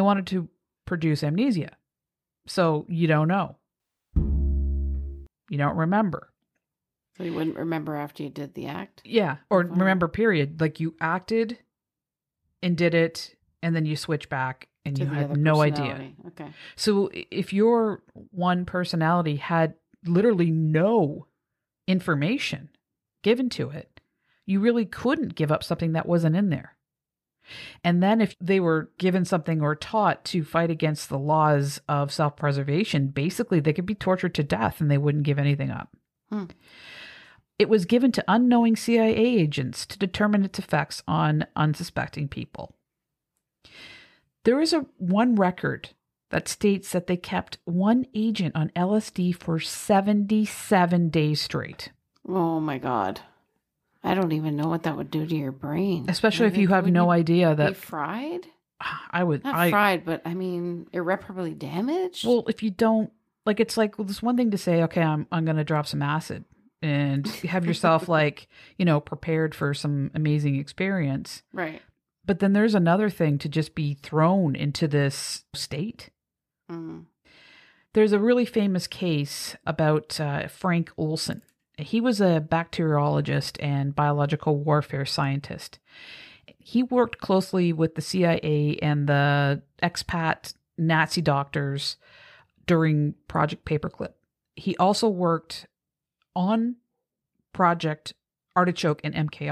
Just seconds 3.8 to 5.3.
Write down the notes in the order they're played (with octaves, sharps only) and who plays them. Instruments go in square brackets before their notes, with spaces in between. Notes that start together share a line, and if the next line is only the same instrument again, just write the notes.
[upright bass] C#2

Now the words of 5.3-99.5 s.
you don't remember. So you wouldn't remember after you did the act? Yeah. Or Wow. remember, period. Like you acted and did it, and then you switch back and To you had no idea. Okay. So if your one personality had literally no information given to it, you really couldn't give up something that wasn't in there. And then if they were given something or taught to fight against the laws of self preservation, basically they could be tortured to death and they wouldn't give anything up. Hmm. It was given to unknowing CIA agents to determine its effects on unsuspecting people. There is a one record that states that they kept one agent on LSD for 77 days straight. Oh my God. I don't even know what that would do to your brain. Especially if you it- have would no idea Be that fried? I would Not I fried, but I mean irreparably damaged. well if you don't like it's like well, it's one thing to say okay I'm I'm going to drop some acid and have yourself like, you know, prepared for some amazing experience. right. But then there's another thing to just be thrown into this state. Mm. There's a really famous case about uh, Frank Olson. He was a bacteriologist and biological warfare scientist. He worked closely with the CIA and the expat Nazi doctors during Project Paperclip. He also worked on Project Artichoke and MK